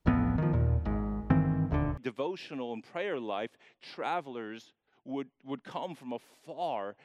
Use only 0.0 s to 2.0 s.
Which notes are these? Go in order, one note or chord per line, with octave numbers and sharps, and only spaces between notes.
D1 A1 F2 B3
D#3 F3
D#2 A#2
G#1 G#2
G2 D#3 E3 C4
D#1 D2 B2 D3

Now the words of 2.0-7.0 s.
devotional and prayer life, travelers would, would come from afar